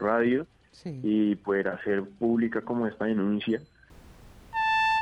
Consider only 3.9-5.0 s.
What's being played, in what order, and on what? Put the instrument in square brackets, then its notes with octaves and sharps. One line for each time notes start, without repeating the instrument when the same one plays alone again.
[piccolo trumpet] A5